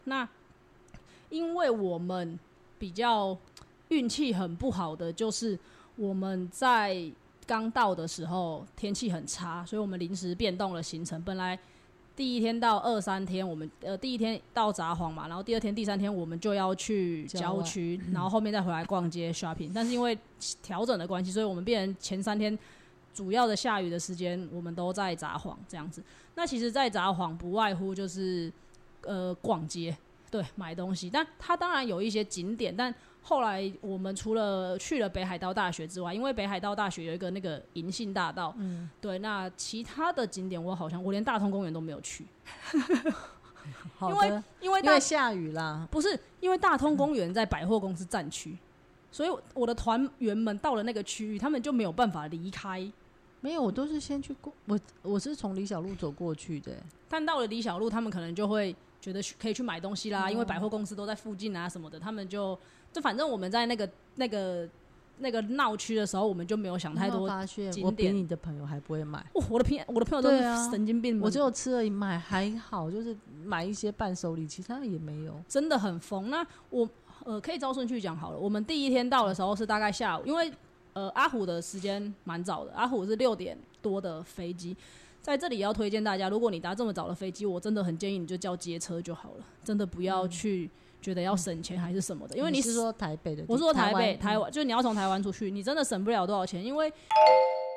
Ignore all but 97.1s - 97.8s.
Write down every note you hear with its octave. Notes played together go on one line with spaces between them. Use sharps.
A5
D#5
F5
C5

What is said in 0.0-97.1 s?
那因为我们比较运气很不好的，就是我们在刚到的时候天气很差，所以我们临时变动了行程，本来。第一天到二三天，我们呃第一天到札幌嘛，然后第二天、第三天我们就要去郊区，然后后面再回来逛街 shopping。但是因为调整的关系，所以我们变成前三天主要的下雨的时间，我们都在札幌这样子。那其实，在札幌不外乎就是呃逛街，对，买东西。但它当然有一些景点，但后来我们除了去了北海道大学之外，因为北海道大学有一个那个银杏大道，嗯，对，那其他的景点我好像我连大通公园都没有去，因为因为因为下雨啦，不是因为大通公园在百货公司站区，所以我的团员们到了那个区域，他们就没有办法离开。没有，我都是先去过，我我是从李小路走过去的，但到了李小路，他们可能就会。觉得可以去买东西啦，因为百货公司都在附近啊什么的，他们就就反正我们在那个那个那个闹区的时候，我们就没有想太多景点。比你的朋友还不会买，我的朋我的朋友都是神经病，我只有吃而已，买还好，就是买一些伴手礼，其他也没有，真的很疯。那我呃可以照顺序讲好了，我们第一天到的时候是大概下午，因为呃阿虎的时间蛮早的，阿虎是六点多的飞机。在这里要推荐大家，如果你搭这么早的飞机，我真的很建议你就叫街车就好了，真的不要去觉得要省钱还是什么的，因为你是说台北的，我是说台北台湾，就是你要从台湾出去，你真的省不了多少钱，因为